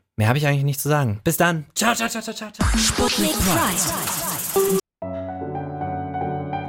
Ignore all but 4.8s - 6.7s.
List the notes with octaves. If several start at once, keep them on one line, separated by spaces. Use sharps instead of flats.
F#2 E5
F#5
D3 F#3
G5
F#2 F#5
F#5
D3 F#3 G5
G5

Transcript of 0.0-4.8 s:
mehr habe ich eigentlich nicht zu sagen. Bis dann. Ciao, ciao, ciao, ciao, ciao. Sputnik Pride.